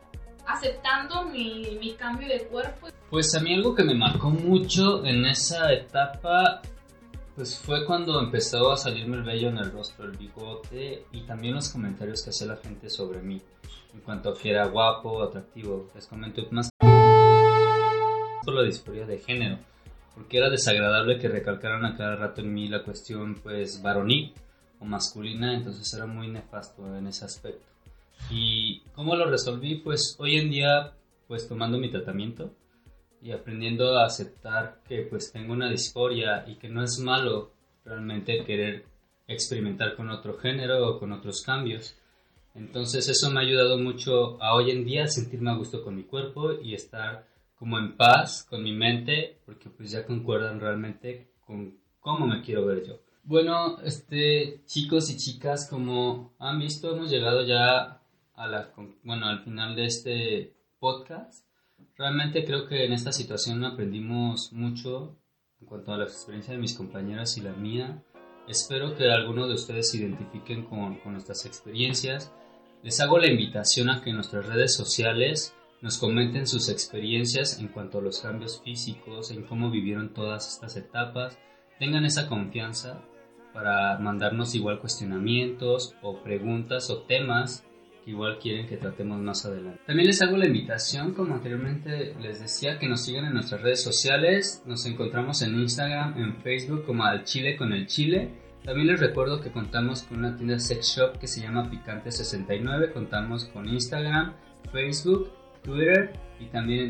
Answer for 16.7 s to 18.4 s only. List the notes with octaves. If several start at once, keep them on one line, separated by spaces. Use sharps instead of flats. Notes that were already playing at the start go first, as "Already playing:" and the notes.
A#2 G4 A4